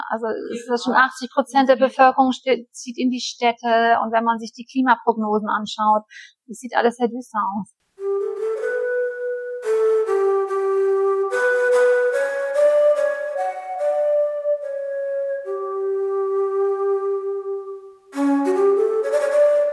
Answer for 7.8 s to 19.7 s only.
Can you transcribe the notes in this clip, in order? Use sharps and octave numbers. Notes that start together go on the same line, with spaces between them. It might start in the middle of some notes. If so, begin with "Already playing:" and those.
G4
A4
G4
A4
C#5
B4
A4
G4
G4
B4
B4
C#5
D5
C#5
F#5
D5
C#5
G4
C#4
F#4
G4
A4
C#5
D5
C#5
D5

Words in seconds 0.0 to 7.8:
also ist das schon 80 Prozent der Bevölkerung zieht in die Städte und wenn man sich die Klimaprognosen anschaut, das sieht alles sehr düster aus.